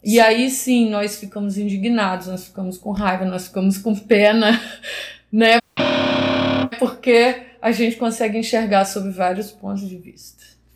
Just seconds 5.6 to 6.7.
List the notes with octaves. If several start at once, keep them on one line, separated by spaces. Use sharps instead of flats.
C4 F4 D5 D#5